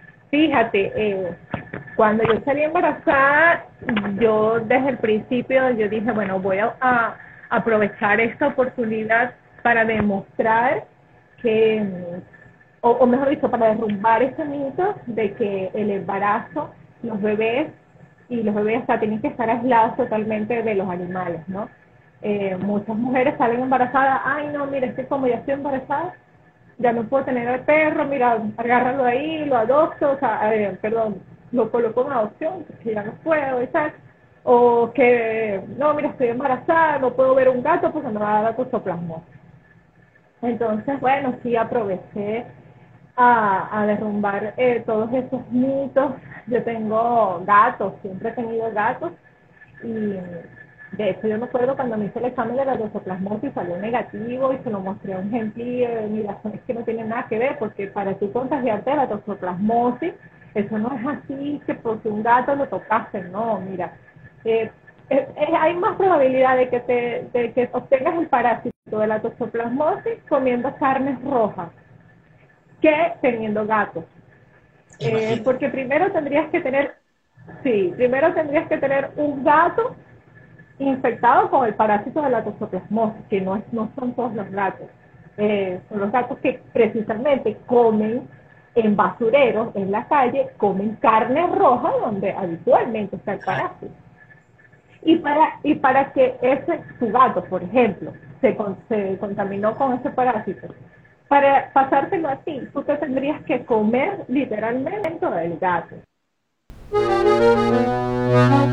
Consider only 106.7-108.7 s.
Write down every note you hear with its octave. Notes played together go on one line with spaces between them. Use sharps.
A#2 G#4
G4
G#4
A#4
G#4
B3
B2
B3
C#4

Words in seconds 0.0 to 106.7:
Fíjate, eh, cuando yo salí embarazada, yo desde el principio, yo dije, bueno, voy a aprovechar esta oportunidad para demostrar que, o, mejor dicho, para derrumbar ese mito de que el embarazo, los bebés y los bebés hasta tienen que estar aislados totalmente de los animales, ¿no? Eh, muchas mujeres salen embarazadas, ay no, mira, es que como ya estoy embarazada, ya no puedo tener al perro, mira, agárralo ahí, lo adopto, o sea, eh, perdón, lo coloco en adopción, porque ya no puedo y tal. O que, no, mira, estoy embarazada, no puedo ver un gato porque me va a dar toxoplasmosis. Entonces, bueno, sí aproveché a, derrumbar eh, todos esos mitos. Yo tengo gatos, siempre he tenido gatos. Y de hecho yo me acuerdo cuando me hice el examen de la toxoplasmosis salió negativo y se lo mostré a un gentil, mira, es que no tiene nada que ver porque para tú contagiarte de la toxoplasmosis, eso no es así que porque un gato lo tocaste, no, mira, eh, hay más probabilidad de que, te, de que obtengas el parásito de la toxoplasmosis comiendo carnes rojas que teniendo gatos. Eh, porque primero tendrías que tener, sí, primero tendrías que tener un gato infectados con el parásito de la toxoplasmosis, que no, es, no son todos los gatos. Eh, son los gatos que precisamente comen en basureros, en la calle, comen carne roja donde habitualmente está el parásito. Y para, y para que ese, tu gato, por ejemplo, se, se contaminó con ese parásito, para pasártelo a ti, tú te tendrías que comer literalmente del gato.